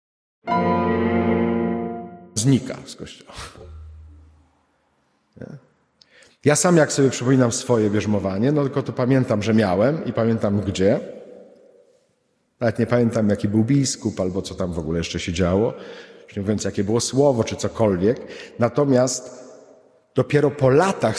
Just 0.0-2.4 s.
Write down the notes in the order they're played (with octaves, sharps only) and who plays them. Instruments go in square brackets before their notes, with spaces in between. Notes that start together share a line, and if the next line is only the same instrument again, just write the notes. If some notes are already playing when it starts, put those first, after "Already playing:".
[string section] F#2 F3 A3 [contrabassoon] A#2 [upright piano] F5 B5